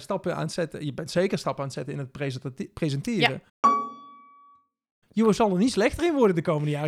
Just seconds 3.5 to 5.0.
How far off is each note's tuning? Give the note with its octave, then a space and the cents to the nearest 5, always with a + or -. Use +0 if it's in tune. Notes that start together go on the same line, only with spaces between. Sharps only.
C#6 +45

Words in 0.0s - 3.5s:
stappen aan het zetten. Je bent zeker stappen aan het zetten in het presenteren.